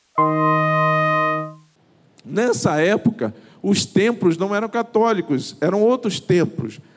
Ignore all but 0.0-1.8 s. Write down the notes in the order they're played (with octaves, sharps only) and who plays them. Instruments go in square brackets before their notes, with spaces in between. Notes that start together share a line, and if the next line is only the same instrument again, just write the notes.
[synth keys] D#3 [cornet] D#5 [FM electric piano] C6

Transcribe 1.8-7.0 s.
Nessa época, os templos não eram católicos, eram outros templos,